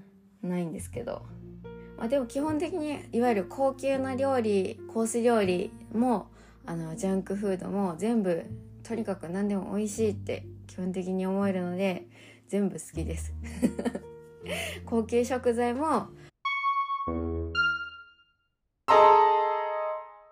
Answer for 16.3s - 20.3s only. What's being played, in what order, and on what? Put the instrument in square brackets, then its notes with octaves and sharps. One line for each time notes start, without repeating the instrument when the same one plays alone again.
[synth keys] C#6
E2
F6
[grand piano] G#4 A4 D#5 A#5 C6 E6